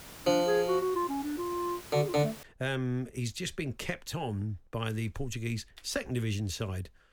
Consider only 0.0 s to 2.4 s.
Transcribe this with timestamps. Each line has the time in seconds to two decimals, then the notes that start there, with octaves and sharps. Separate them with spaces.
0.27 F3 D4
0.47 G#4
0.68 F#4
0.81 F#4
0.95 F4
1.09 C#4
1.23 D4
1.38 F4
1.92 D3 F#4
2.03 G#4
2.08 F4
2.14 D3 D4
2.24 A3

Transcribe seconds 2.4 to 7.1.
Um, he's just been kept on by the Portuguese second division side,